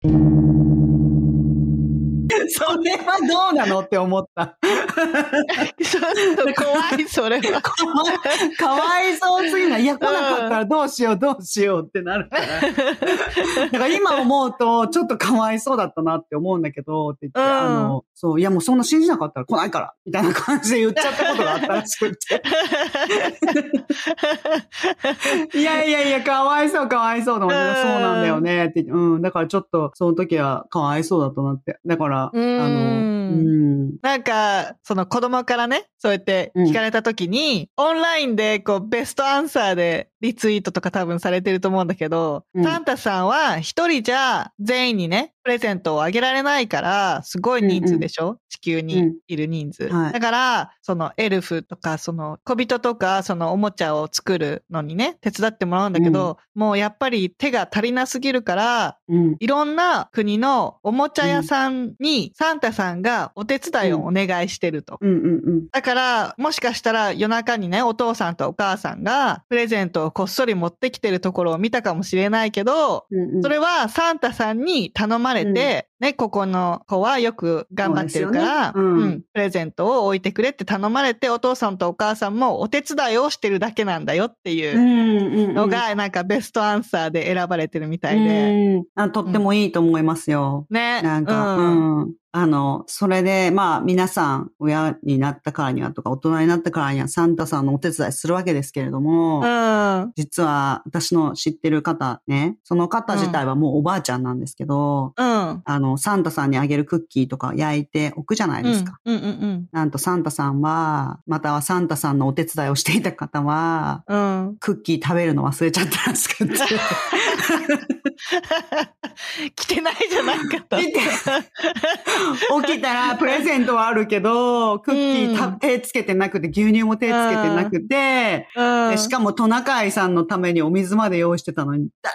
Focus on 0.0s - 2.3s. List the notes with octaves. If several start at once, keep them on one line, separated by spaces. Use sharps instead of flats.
D2 D#3